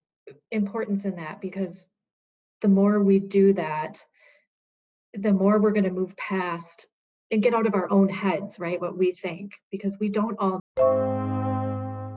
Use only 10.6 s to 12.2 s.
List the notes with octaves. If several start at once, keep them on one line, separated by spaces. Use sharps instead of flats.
G#2 C4 C5 E5 C#6